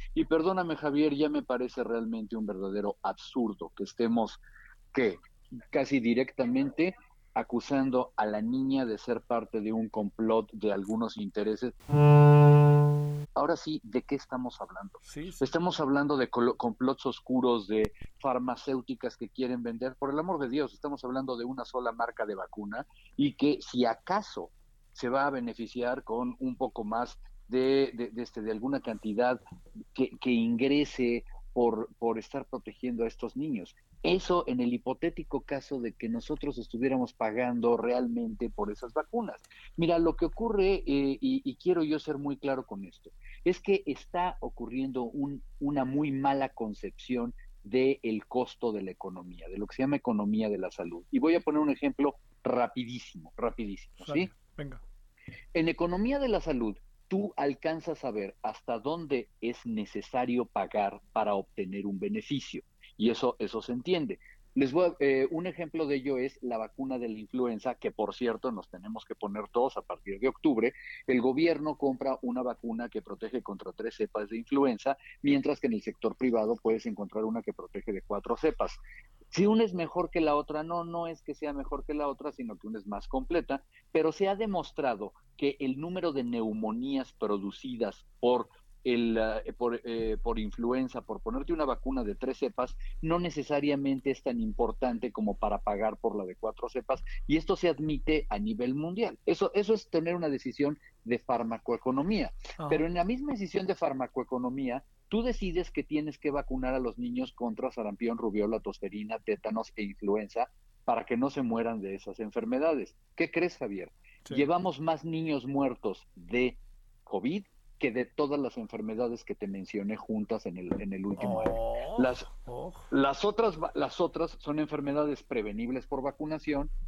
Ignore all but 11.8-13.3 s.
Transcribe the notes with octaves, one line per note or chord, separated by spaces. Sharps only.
D3